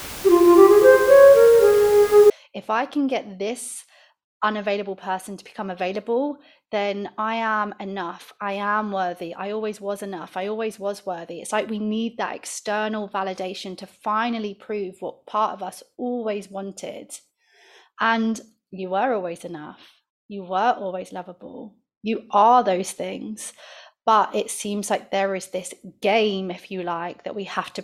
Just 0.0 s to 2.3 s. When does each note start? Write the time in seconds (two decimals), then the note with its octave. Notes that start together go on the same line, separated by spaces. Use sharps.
0.25 G4
0.30 F4
0.43 F4
0.57 G4
0.69 G#4
0.83 C5
1.09 C#5
1.35 A#4
1.61 G#4